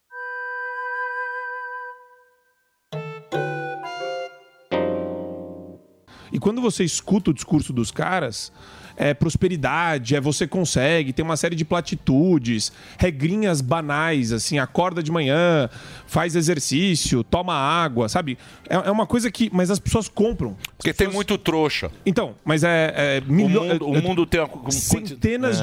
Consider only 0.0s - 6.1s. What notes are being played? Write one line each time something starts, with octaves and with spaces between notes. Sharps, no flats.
B4 B5 G6
D#3 A4
D3 C4 E4 F#4 B4 C#5 G5
F5 B5
G4 G#4 C5
F#2 F3 G3 C4 D#4 A#5